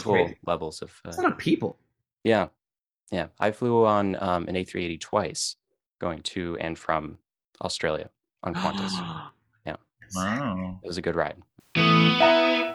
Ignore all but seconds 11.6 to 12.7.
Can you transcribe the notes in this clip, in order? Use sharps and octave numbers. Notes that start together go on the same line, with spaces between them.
E3 A3 B3
E4 E5 F#5 A#5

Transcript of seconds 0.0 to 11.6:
full crazy. levels of. That's Uh, not a people. yeah, yeah. I flew on um, an A380 twice, going to and from Australia on Qantas. Yeah. Wow. it was a good ride. It